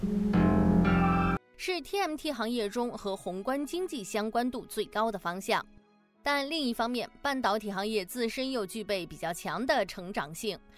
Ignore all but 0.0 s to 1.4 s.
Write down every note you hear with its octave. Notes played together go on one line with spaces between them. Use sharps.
F#3 G#3
F1
G3 G5 D6 E6 F6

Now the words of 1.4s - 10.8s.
是 TMT 行业中和宏观经济相关度最高的方向。但另一方面，半导体行业自身又具备比较强的成长性，